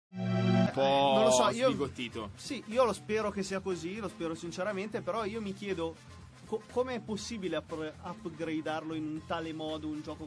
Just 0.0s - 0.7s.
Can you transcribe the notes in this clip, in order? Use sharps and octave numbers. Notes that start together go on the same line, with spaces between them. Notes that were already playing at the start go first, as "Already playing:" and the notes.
A#2 F#3 E5 G5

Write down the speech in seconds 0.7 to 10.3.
un po' eh, non lo so, io- sbigottito. Sì, io lo spero che sia così, lo spero sinceramente, però io mi chiedo co- come è possibile up- upgradarlo in un tale modo un gioco